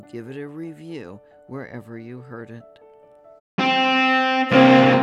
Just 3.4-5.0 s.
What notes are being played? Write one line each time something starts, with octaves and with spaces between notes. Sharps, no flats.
C4
C2 A#3 C4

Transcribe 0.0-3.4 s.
give it a review wherever you heard it.